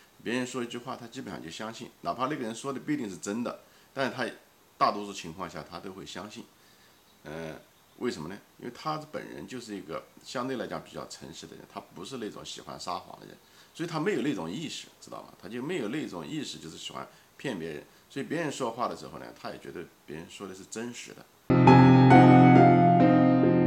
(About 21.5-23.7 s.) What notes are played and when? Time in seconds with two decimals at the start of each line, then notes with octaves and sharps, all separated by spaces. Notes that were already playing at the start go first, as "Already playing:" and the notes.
Already playing: C3 F3 C4 D#4
21.67 C3 G#5
22.10 F3 C4 D#4 F#5
22.55 F3 F5
23.00 C4 D#4
23.43 F3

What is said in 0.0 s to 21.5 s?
别人说一句话，他基本上就相信，哪怕那个人说的不一定是真的，但是他大多数情况下他都会相信，嗯。为什么呢？因为他本人就是一个相对来讲比较诚实的人，他不是那种喜欢撒谎的人，所以他没有那种意识，知道吗？他就没有那种意识，就是喜欢骗别人。所以别人说话的时候呢，他也觉得别人说的是真实的。